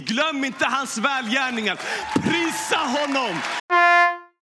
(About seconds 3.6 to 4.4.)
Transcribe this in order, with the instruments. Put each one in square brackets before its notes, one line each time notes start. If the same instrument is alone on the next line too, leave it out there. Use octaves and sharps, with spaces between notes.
[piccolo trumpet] F4